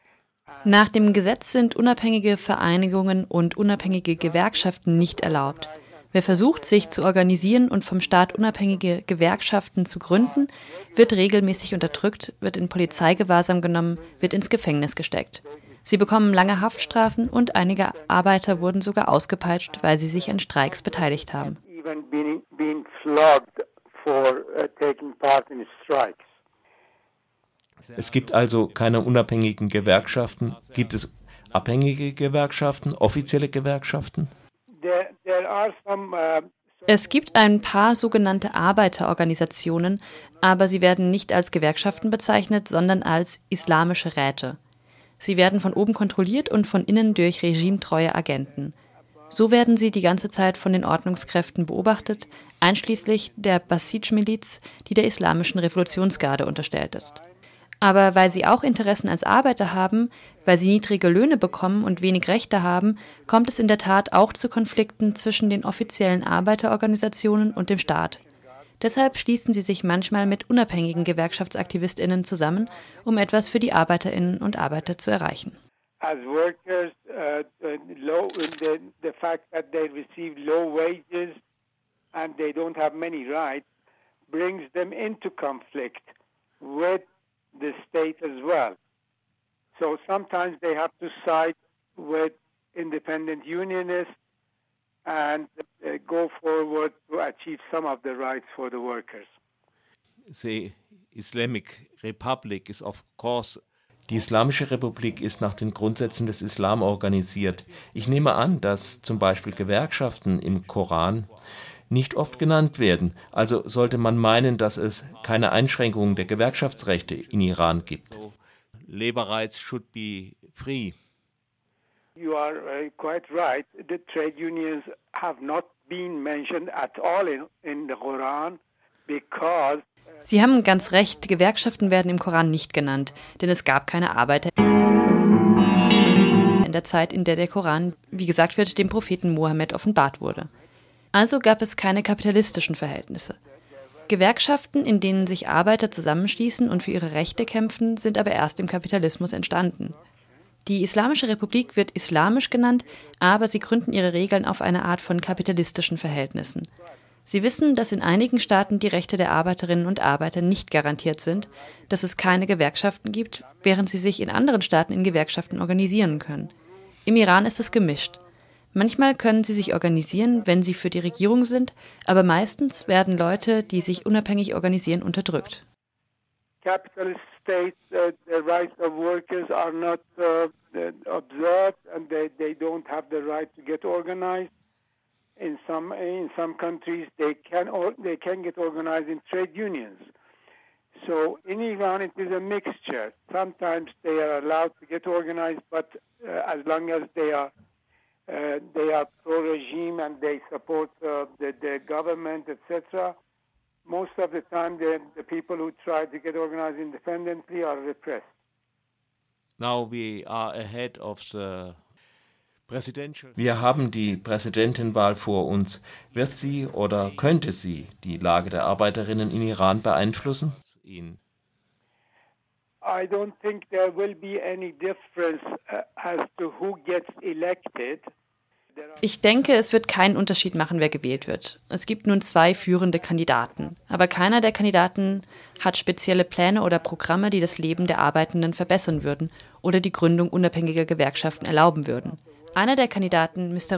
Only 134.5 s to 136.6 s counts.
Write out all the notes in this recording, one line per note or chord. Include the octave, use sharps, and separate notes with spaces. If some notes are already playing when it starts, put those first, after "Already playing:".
A1 G#3
A#3
F3
A2
A1 G3
F#3
A#3
G#3
G3
F3 F#3
G3
A2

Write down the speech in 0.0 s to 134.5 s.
Nach dem Gesetz sind unabhängige Vereinigungen und unabhängige Gewerkschaften nicht erlaubt. Wer versucht, sich zu organisieren und vom Staat unabhängige Gewerkschaften zu gründen, wird regelmäßig unterdrückt, wird in Polizeigewahrsam genommen, wird ins Gefängnis gesteckt. Sie bekommen lange Haftstrafen und einige Arbeiter wurden sogar ausgepeitscht, weil sie sich an Streiks beteiligt haben. Es gibt also keine unabhängigen Gewerkschaften. Gibt es abhängige Gewerkschaften, offizielle Gewerkschaften? Uh, es gibt ein paar sogenannte Arbeiterorganisationen, aber sie werden nicht als Gewerkschaften bezeichnet, sondern als islamische Räte. Sie werden von oben kontrolliert und von innen durch regimetreue Agenten. So werden sie die ganze Zeit von den Ordnungskräften beobachtet, einschließlich der Basij-Miliz, die der Islamischen Revolutionsgarde unterstellt ist. Aber weil sie auch Interessen als Arbeiter haben, weil sie niedrige Löhne bekommen und wenig Rechte haben, kommt es in der Tat auch zu Konflikten zwischen den offiziellen Arbeiterorganisationen und dem Staat. Deshalb schließen sie sich manchmal mit unabhängigen Gewerkschaftsaktivistinnen zusammen, um etwas für die Arbeiterinnen und Arbeiter zu erreichen. As workers, uh, low, the, the fact that they receive low wages and they don't have many rights brings them into conflict with the state as well. So sometimes they have to side with independent unionists and uh, go forward to achieve some of the rights for the workers. The Islamic Republic is of course die Islamische Republik ist nach den Grundsätzen des Islam organisiert. Ich nehme an, dass zum Beispiel Gewerkschaften im Koran nicht oft genannt werden. Also sollte man meinen, dass es keine Einschränkungen der Gewerkschaftsrechte in Iran gibt. Labor rights should be free. You are uh, quite right. The trade unions have not been mentioned at all in, in the Quran because Sie haben ganz recht, Gewerkschaften werden im Koran nicht genannt, denn es gab keine Arbeiter